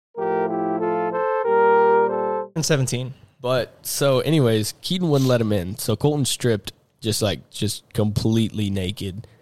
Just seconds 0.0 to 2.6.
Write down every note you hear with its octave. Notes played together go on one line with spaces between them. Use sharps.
A2 F3 A3 G4 A#4
E4 G4
F4 A4
A4 C5
A#2 G3 G4 A#4
A4 C5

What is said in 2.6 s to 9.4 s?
in 17 But so, anyways, Keaton wouldn't let him in. So Kolton stripped, just like just completely naked